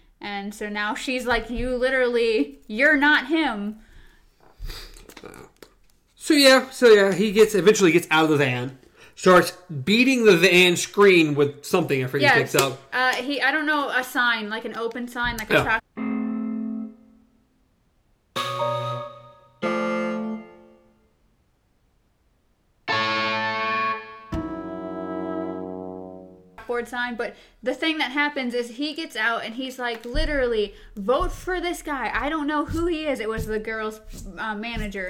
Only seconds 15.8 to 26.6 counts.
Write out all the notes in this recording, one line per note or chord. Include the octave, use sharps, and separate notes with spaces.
A3 C4 G#4 C5
B2 C#5 D#6
D5 A#5
F3 A3 D5
A4 C#5
F#2 F3 D#4 E4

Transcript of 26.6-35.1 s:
chalkboard sign. But the thing that happens is he gets out and he's like, literally, vote for this guy. I don't know who he is. It was the girl's uh, manager.